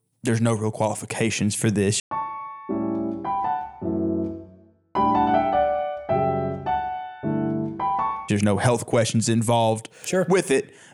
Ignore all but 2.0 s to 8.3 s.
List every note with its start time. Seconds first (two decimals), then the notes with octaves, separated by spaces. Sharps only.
2.11 A5 C#6
2.69 A2 G3 C#4 E4
3.25 G5 B5
3.44 F#5 A5
3.82 F#2 E3 A3 E4
4.95 A2 G3 D4 G5 B5
5.14 F#5 A5
5.27 F#5
5.34 E5 G5
5.53 D5 F#5
6.09 F#2 C#3 G3 E5 G5
6.66 F#5 A5
7.23 G2 D3 A3 E4
7.79 G5 B5
7.99 A5 C#6